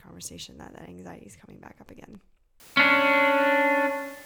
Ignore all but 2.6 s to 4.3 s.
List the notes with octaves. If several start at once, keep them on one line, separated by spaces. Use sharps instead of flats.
C#4 D4